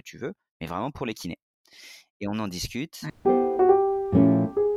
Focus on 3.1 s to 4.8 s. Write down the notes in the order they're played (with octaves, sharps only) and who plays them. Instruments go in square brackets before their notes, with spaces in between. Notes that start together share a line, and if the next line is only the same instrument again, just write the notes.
[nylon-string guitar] B3 E4 A4 C5 [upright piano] G4
[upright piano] F#4
G4
[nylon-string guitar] A#2 F3 A3 C#4 E4
[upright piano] G#4